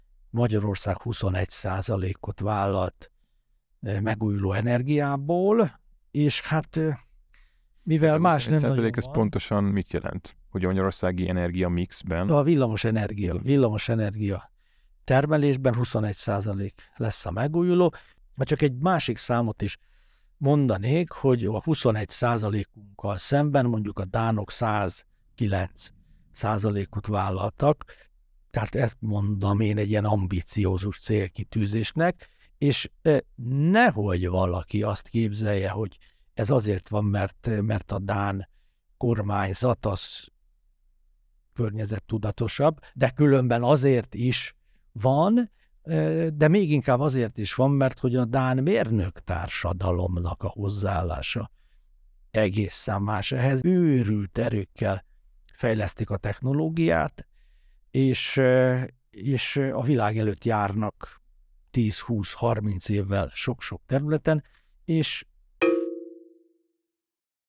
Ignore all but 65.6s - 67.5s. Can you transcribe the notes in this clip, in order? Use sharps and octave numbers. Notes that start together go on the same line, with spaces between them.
E4 F4 A#4 C5